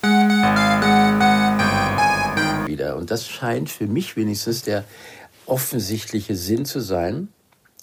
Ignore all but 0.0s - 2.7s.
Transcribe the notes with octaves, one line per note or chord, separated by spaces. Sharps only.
G#3 F#5
F#5
G#1
F5
G#3 F#5
G#1 F#5
G1 G5
G1 G#5
D#3 G5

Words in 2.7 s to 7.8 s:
wieder. Und das scheint für mich wenigstens der offensichtliche Sinn zu sein,